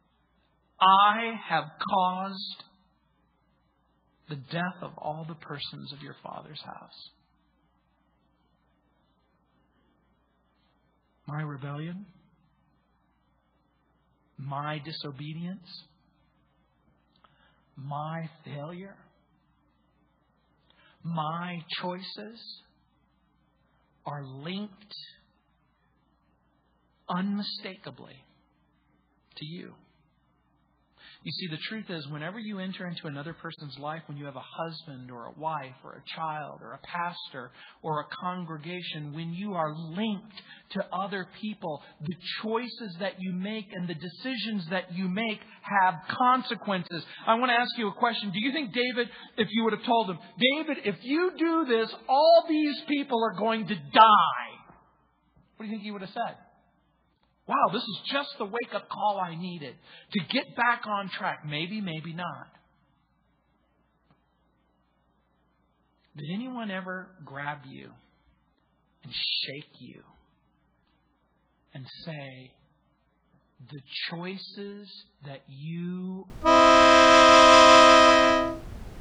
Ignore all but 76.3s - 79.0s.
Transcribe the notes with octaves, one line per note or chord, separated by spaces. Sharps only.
C4 E4 D#5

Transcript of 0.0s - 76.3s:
I have caused the death of all the persons of your father's house. My rebellion, my disobedience, my failure, my choices are linked unmistakably to you. You see, the truth is, whenever you enter into another person's life, when you have a husband or a wife or a child or a pastor or a congregation, when you are linked to other people, the choices that you make and the decisions that you make have consequences. I want to ask you a question. Do you think David, if you would have told him, David, if you do this, all these people are going to die? What do you think he would have said? Wow, this is just the wake up call I needed to get back on track. Maybe, maybe not. Did anyone ever grab you and shake you and say, the choices that you